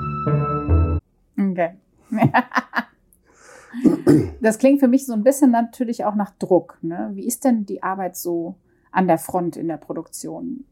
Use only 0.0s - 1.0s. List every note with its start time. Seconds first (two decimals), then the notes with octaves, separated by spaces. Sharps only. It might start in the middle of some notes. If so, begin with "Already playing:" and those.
Already playing: D2 E6
0.26 D3
0.68 E2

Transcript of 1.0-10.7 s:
Okay. das klingt für mich so ein bisschen natürlich auch nach Druck. Ne? Wie ist denn die Arbeit so an der Front in der Produktion?